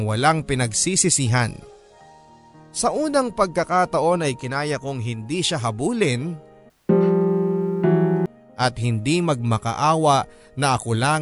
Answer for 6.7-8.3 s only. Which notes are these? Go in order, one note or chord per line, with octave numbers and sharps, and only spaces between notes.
F3 G3
E3 F#3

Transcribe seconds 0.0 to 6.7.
walang pinagsisisihan. Sa unang pagkakataon ay kinaya kong hindi siya habulin